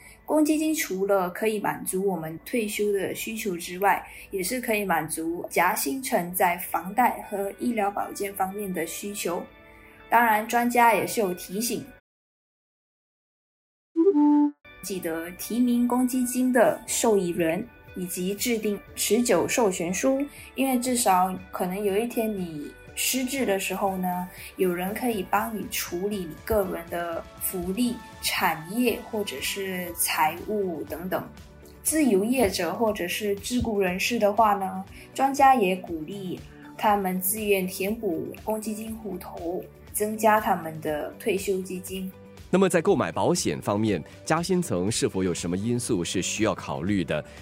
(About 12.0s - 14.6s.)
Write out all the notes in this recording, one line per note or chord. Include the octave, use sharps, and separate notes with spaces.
E4
G4
D4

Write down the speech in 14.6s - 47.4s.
记得提名公积金的受益人。以及制定持久授权书，因为至少可能有一天你失智的时候呢，有人可以帮你处理你个人的福利、产业或者是财务等等。自由业者或者是自雇人士的话呢，专家也鼓励他们自愿填补公积金户头，增加他们的退休基金。那么在购买保险方面，夹心层是否有什么因素是需要考虑的？